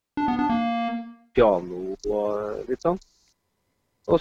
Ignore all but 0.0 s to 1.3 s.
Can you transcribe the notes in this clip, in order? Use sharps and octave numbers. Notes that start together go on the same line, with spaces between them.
D4
B3
D4
A#3